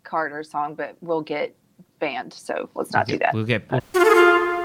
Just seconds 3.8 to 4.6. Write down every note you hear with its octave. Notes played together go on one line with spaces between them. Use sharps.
F#4
F4
A4
G#4
F4